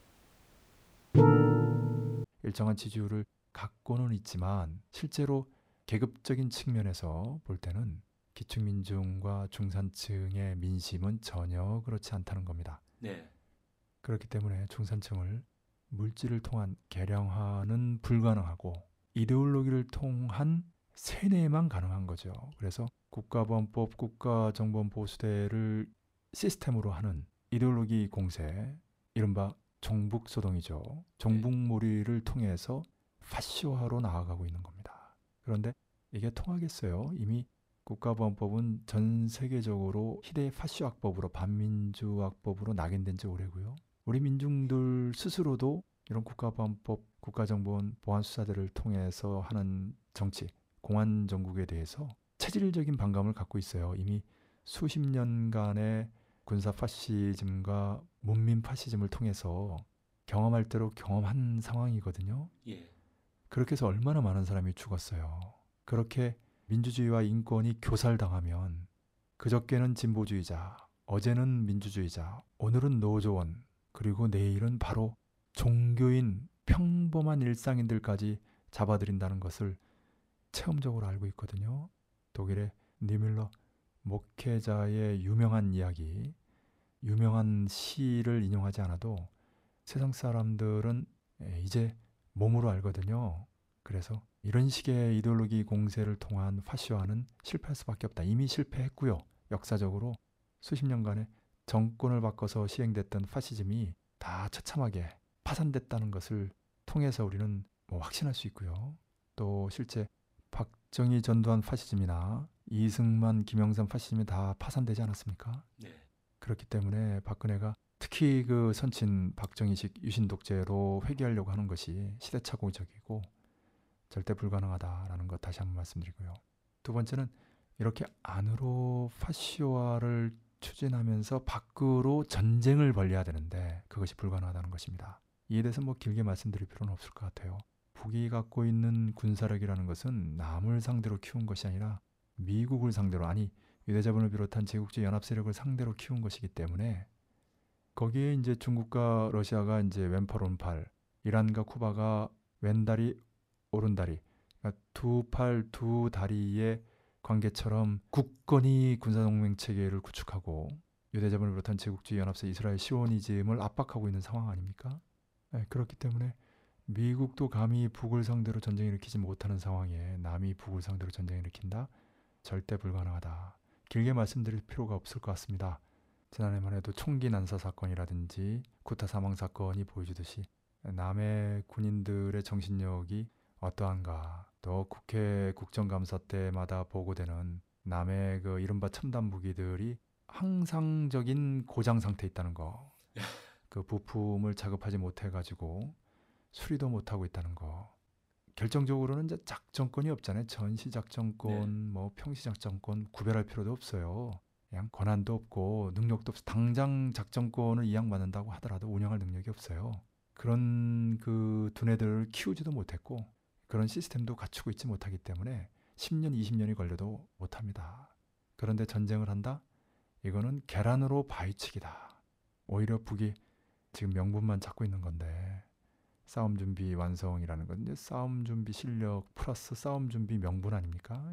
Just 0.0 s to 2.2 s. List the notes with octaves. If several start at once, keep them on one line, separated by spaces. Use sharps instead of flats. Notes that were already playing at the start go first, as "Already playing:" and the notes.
A#2 D3 D#3 B3 A4 A#4